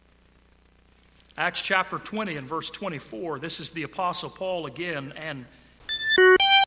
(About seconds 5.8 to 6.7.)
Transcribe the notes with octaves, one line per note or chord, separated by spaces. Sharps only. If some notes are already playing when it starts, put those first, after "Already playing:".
A6
F#4
G5